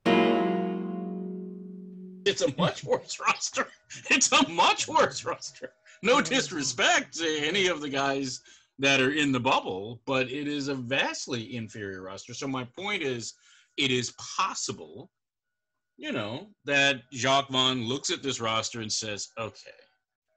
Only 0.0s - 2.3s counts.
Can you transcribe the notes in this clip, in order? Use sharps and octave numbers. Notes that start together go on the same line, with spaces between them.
F#3 G#3 A#3 E4 F4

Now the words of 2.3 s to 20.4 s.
It's a much worse roster. It's a much worse roster. No disrespect to any of the guys that are in the bubble, but it is a vastly inferior roster. So my point is, it is possible, you know, that Jacque Vaughn looks at this roster and says, "Okay,